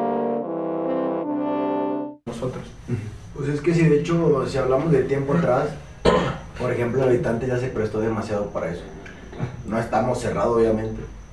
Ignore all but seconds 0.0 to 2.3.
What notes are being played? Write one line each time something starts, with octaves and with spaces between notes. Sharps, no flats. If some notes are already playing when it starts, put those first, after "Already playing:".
Already playing: D2 D3 G3 A#3
F2 E3 G3
C4
D2 C3 G3 D4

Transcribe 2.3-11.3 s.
nosotros. Pues es que si de hecho, si hablamos de tiempo atrás, por ejemplo, el habitante ya se prestó demasiado para eso. No estamos cerrados, obviamente,